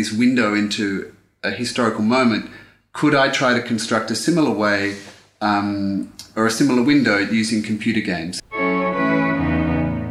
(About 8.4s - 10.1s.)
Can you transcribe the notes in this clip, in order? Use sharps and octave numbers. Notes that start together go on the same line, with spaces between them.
F#3 C#4 E4 A4 C#5
E3 A3 C#4 E4 B4
E2 C#3 E3 B3 D#4
A2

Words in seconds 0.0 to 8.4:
this window into a historical moment, could I try to construct a similar way um, or a similar window using computer games?